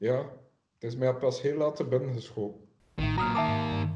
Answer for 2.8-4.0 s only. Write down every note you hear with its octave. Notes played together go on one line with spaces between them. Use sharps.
A1 A2 D#3
A#2 F#3 A#5 D#6 F6
D#3 A#3 E5 A5 D6
G#2
G2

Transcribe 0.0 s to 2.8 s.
Ja, het is mij pas heel laat te binnen geschoten.